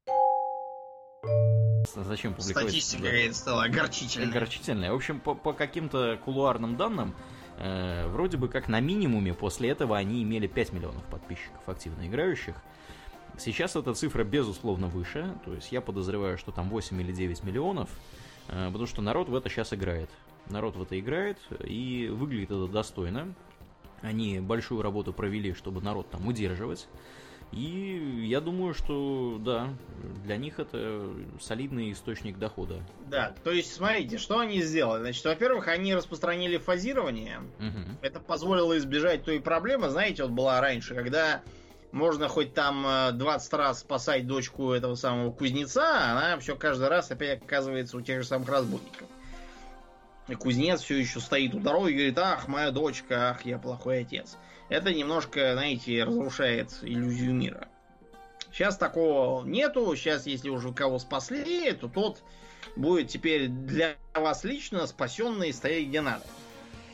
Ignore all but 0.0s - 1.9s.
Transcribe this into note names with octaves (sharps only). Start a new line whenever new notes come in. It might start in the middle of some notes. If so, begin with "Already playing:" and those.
C5 G5 G#5
A2 D5